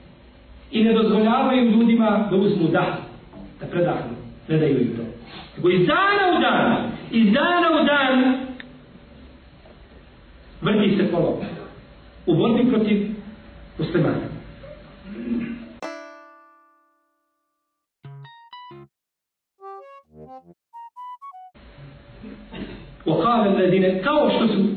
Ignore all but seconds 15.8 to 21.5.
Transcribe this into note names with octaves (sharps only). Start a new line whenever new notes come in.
D4 E4
C#3
A#5
B5
C#2 F4
G4
C#5
D#2
C4
F2
A#5
B5
C#6
F#5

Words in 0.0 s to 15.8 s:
I ne dozvoljavaju ljudima da uzmu dah, da predahnu, ne daju im to. Nego iz dana u dan, iz dana u dan, vrti se kolo u borbi protiv muslimana.